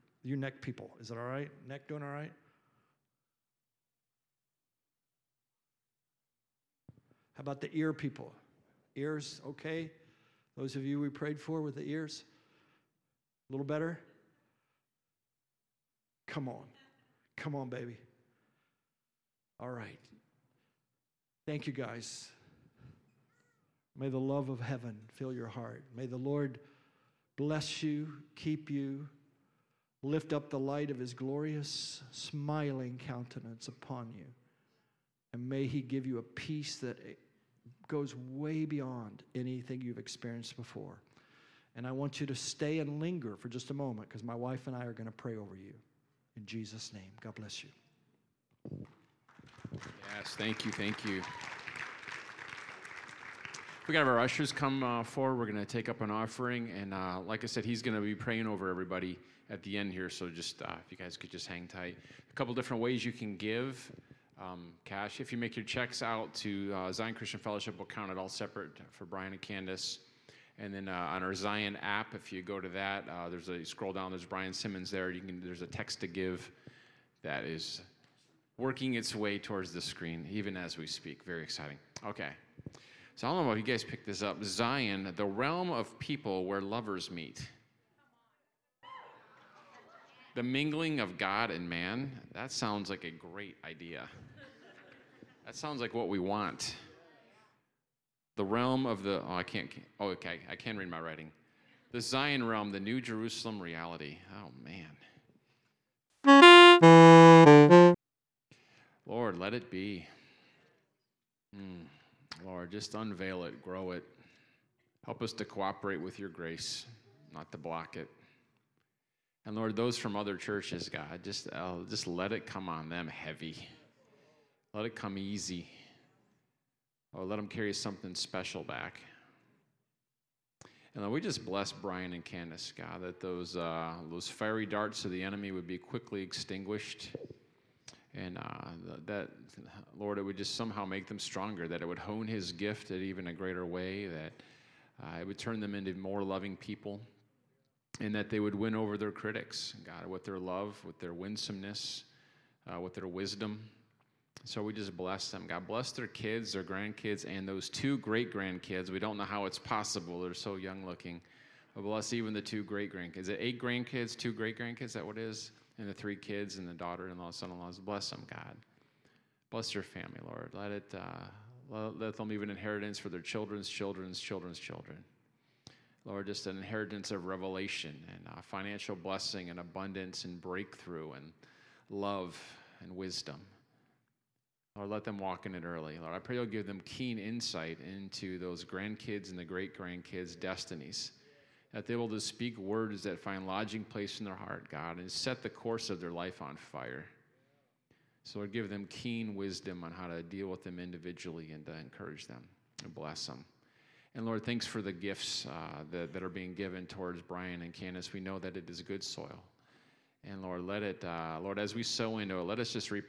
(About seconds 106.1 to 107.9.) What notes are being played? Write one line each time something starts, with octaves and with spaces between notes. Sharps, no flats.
C#4
F4
E3
D3
F3